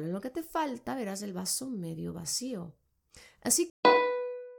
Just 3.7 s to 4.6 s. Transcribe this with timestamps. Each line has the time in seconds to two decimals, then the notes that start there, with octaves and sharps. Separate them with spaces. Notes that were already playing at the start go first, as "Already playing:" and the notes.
3.85 B4